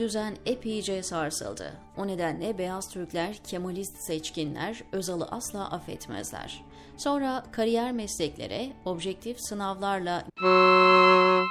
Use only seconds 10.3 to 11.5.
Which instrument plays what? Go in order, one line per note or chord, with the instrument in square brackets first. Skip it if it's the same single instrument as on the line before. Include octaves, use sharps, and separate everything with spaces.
[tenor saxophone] F#3 [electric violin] C6 E6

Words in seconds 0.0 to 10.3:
düzen epeyce sarsıldı. O nedenle Beyaz Türkler, Kemalist seçkinler Özal'ı asla affetmezler. Sonra kariyer mesleklere objektif sınavlarla